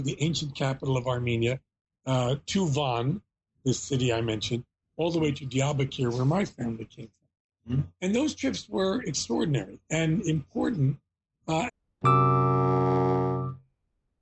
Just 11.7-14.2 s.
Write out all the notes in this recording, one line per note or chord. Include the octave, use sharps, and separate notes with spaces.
F#2 C3 D6 E6